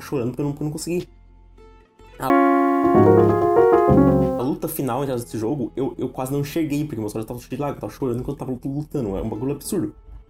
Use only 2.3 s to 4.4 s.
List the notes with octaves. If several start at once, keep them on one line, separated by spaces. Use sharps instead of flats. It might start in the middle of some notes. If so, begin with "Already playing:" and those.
Already playing: C#4 F4
F4
G#2 F3 D#4 F#4
F#4 A#4
F4 G#4
F4 G#4
F4 G#4
F#4 A#4
F4 G#4
C#2 C#3 F#3 C4
C#4
C4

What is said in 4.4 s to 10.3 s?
luta final desse jogo, eu, eu quase não enxerguei, porque meus olhos estavam cheios de lágrimas, eu tava chorando enquanto eu tava lutando. É um bagulho absurdo.